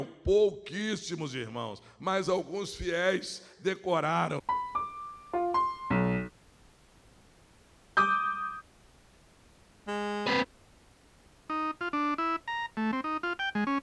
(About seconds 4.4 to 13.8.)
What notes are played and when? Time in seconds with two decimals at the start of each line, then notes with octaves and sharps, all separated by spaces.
4.49 B5
4.75 D6
5.33 F4
5.54 C6
5.90 B1
7.97 D6 D#6 G6
9.87 G#3
10.27 C4 B4
11.50 D#4
11.81 F4
11.93 D4
12.18 E4
12.48 A#5
12.77 A3
12.93 C4
13.04 D#4
13.23 F4
13.39 G5
13.55 G#3
13.67 C#4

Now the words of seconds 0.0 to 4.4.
pouquíssimos irmãos, mas alguns fiéis decoraram